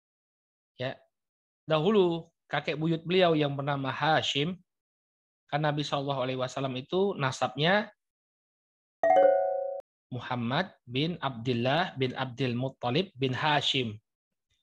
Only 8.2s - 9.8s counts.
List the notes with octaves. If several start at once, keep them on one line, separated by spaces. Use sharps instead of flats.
E5
F#5
C#5
C5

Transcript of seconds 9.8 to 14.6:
Muhammad bin Abdullah bin Abdul Muttalib bin Hashim.